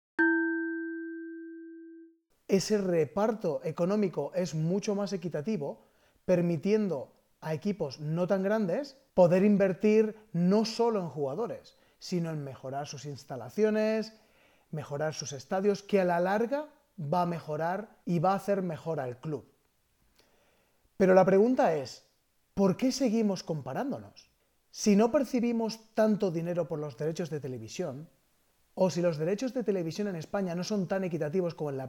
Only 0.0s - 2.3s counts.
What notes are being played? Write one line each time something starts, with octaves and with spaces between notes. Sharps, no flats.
E4 G6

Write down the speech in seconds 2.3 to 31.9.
ese reparto económico es mucho más equitativo, permitiendo a equipos no tan grandes poder invertir no solo en jugadores, sino en mejorar sus instalaciones, mejorar sus estadios, que a la larga va a mejorar y va a hacer mejor al club. Pero la pregunta es, ¿por qué seguimos comparándonos? Si no percibimos tanto dinero por los derechos de televisión, o si los derechos de televisión en España no son tan equitativos como en la